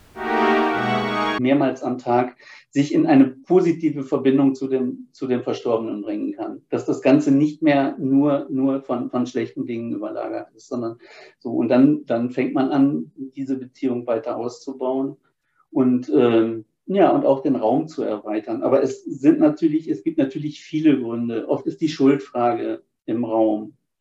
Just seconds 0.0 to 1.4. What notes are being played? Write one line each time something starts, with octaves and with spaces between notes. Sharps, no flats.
A3 A#3 D#4 F#4 G4 A#4
B2 G#3 E5 F#5 C#6
D#4 G#4 A#4 C#6